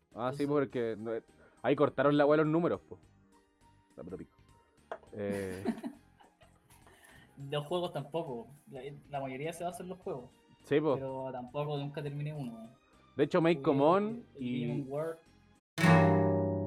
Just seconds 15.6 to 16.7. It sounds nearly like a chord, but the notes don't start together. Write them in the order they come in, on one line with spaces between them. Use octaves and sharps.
E3 F#3 G2 A#3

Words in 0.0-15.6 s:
ah, sí, eso- porque ahí cortaron la weá los números, pues. La pero pico. Eh, Los juegos tampoco. La, la mayoría se basa en los juegos. sí, pues. Pero tampoco nunca terminé uno. De hecho, Meikomon el y World.